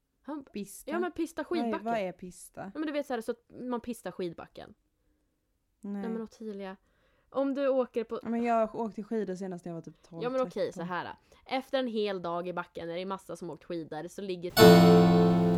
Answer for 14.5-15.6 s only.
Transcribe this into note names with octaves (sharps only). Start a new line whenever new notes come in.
F2 A2 A3 F#5